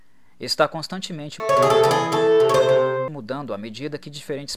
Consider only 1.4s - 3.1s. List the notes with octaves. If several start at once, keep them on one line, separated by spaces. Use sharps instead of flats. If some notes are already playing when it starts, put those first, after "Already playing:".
Already playing: A3
C#5
C3
G#4
A4
E3 A4
G#4
A3 A4
C3
C#5
C5
C3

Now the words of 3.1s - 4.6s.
mudando à medida que diferentes